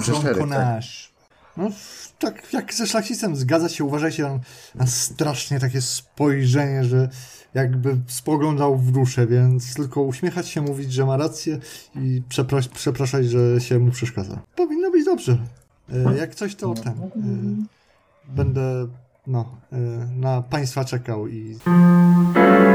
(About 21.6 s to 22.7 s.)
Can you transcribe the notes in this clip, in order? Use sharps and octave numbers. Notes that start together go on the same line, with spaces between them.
F3
F#3 G3 A3 C#4 F4 B4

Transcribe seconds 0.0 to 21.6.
że szeryf, tak. Nasz. No, tak jak ze szlachcicem zgadza się, uważajcie na, na strasznie takie spojrzenie, że jakby spoglądał w duszę, więc tylko uśmiechać się, mówić, że ma rację i przepra- przepraszać, że się mu przeszkadza. Powinno być dobrze. E, jak coś, to ten. E, będę no, e, na Państwa czekał i